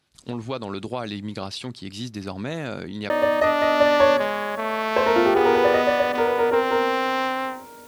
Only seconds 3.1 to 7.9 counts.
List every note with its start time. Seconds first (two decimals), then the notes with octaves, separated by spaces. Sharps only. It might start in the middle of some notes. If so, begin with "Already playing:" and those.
Already playing: D#4 C#5 D5
3.22 D5
3.41 D4 D#5
3.62 D#5
3.80 D5
4.00 C#5
4.19 G#3
4.57 A3
4.96 C5
5.06 A#4
5.16 F4
5.25 G4
5.35 B3 G#4
5.45 A#4
5.55 B4
5.64 D5
5.74 D#5
5.87 D5
6.00 D5
6.13 B3 A#4
6.26 B4
6.38 A#4
6.51 C4 A#4
6.71 A#4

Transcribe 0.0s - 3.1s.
on le voit dans le droit à l'immigration qui existe désormais, euh, il n'y a